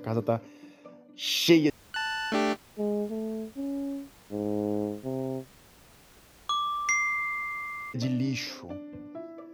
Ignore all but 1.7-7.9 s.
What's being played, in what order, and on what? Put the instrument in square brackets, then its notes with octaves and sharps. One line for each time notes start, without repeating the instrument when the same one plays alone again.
[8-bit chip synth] A5 F#6
A3 D4 G4
[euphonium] G#3
A3
C#4
G#2
C3
[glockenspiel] D6
C7